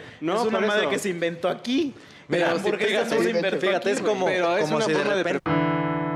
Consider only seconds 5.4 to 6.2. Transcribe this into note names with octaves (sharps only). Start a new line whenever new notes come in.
D3 E3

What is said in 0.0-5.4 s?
No, es una madre eso. que se inventó aquí. Mira, si fíjate, aquí, es como, Pero es como una si de forma de repente